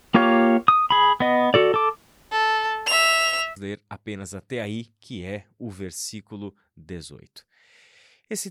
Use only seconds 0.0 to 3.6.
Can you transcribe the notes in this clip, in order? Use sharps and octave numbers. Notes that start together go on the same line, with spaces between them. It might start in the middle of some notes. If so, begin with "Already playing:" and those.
A#3 F4 G4 C#5 F5
D#6
G#4 B5
B3 D#5
F#4 A4 D5
A4 D6
A4
E5 F7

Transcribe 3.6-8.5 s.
ler apenas até aí, que é o versículo 18. Esse